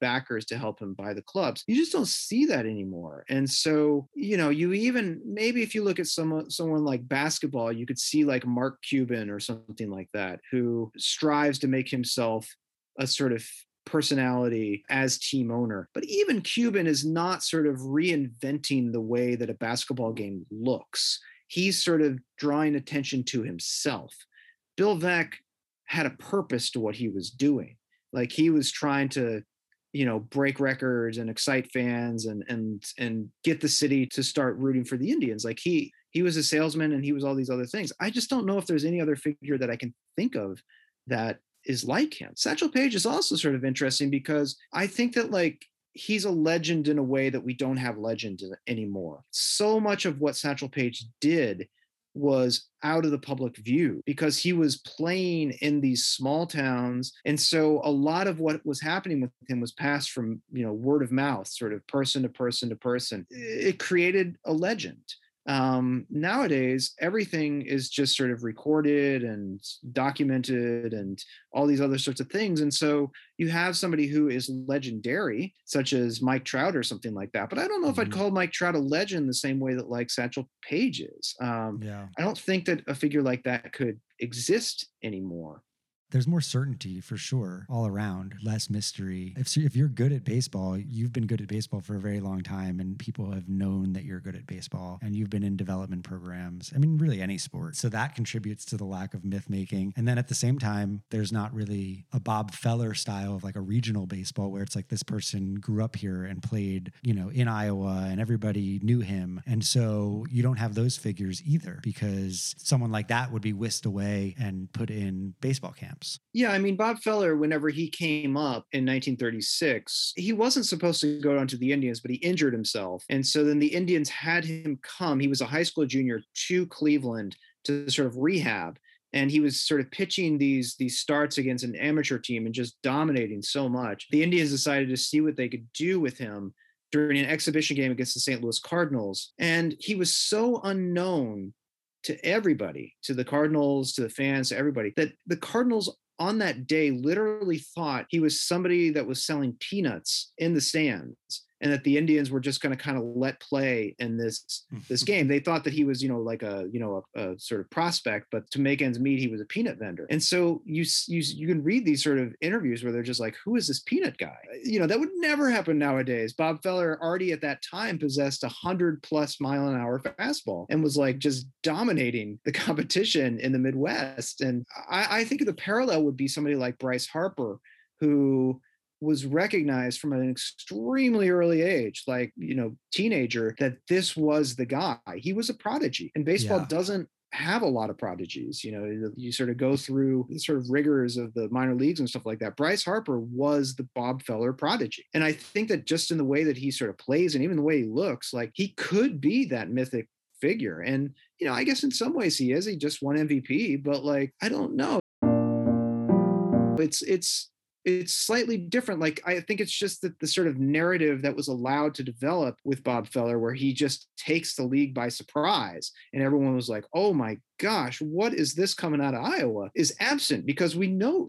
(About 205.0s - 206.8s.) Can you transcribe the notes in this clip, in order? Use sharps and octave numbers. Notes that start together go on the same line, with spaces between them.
A#2 D4
A#2
F3 G3
A#2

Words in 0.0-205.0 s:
backers to help him buy the clubs. You just don't see that anymore. And so you know, you even maybe if you look at someone someone like basketball, you could see like Mark Cuban or something like that who strives strives to make himself a sort of personality as team owner. But even Cuban is not sort of reinventing the way that a basketball game looks. He's sort of drawing attention to himself. Bill Veeck had a purpose to what he was doing. Like he was trying to, you know, break records and excite fans and and and get the city to start rooting for the Indians. Like he he was a salesman and he was all these other things. I just don't know if there's any other figure that I can think of that is like him. Satchel Paige is also sort of interesting because I think that like he's a legend in a way that we don't have legend anymore. So much of what Satchel Paige did was out of the public view because he was playing in these small towns and so a lot of what was happening with him was passed from you know word of mouth sort of person to person to person it created a legend um, nowadays everything is just sort of recorded and documented and all these other sorts of things and so you have somebody who is legendary such as mike trout or something like that but i don't know mm-hmm. if i'd mm-hmm. call mike trout a legend the same way that like satchel paige is um, yeah. i don't think that a figure like that could exist anymore there's more certainty for sure all around, less mystery. If, if you're good at baseball, you've been good at baseball for a very long time, and people have known that you're good at baseball, and you've been in development programs. I mean, really any sport. So that contributes to the lack of myth making. And then at the same time, there's not really a Bob Feller style of like a regional baseball where it's like this person grew up here and played, you know, in Iowa and everybody knew him. And so you don't have those figures either because someone like that would be whisked away and put in baseball camp camps. Yeah, I mean, Bob Feller, whenever he came up in 1936, he wasn't supposed to go down to the Indians, but he injured himself. And so then the Indians had him come. He was a high school junior to Cleveland to sort of rehab and he was sort of pitching these these starts against an amateur team and just dominating so much. The Indians decided to see what they could do with him during an exhibition game against the St. Louis Cardinals, and he was so unknown to everybody, to the Cardinals, to the fans, to everybody, that the Cardinals on that day literally thought he was somebody that was selling peanuts in the stands and that the Indians were just going to kind of let play in this this game. They thought that he was, you know, like a you know a, a, sort of prospect, but to make ends meet, he was a peanut vendor. And so you you you can read these sort of interviews where they're just like, "Who is this peanut guy?" You know, that would never happen nowadays. Bob Feller already at that time possessed a hundred plus mile an hour fastball and was like just dominating the competition in the Midwest. And I, I think the parallel would be somebody like Bryce Harper, who was recognized from an extremely early age, like, you know, teenager, that this was the guy. He was a prodigy. And baseball yeah. doesn't have a lot of prodigies. You know, you sort of go through the sort of rigors of the minor leagues and stuff like that. Bryce Harper was the Bob Feller prodigy. And I think that just in the way that he sort of plays and even the way he looks, like he could be that mythic figure. And, you know, I guess in some ways he is. He just won MVP, but like, I don't know.